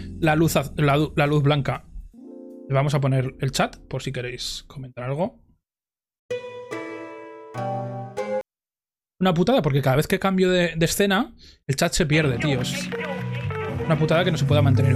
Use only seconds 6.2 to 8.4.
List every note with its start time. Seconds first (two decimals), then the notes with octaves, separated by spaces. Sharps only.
6.31 B4
6.71 E4 A4 D5
7.54 B2 G3
8.17 G#3 C5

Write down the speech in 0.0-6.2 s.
la luz, la, luz blanca. Vamos a poner el chat por si queréis comentar algo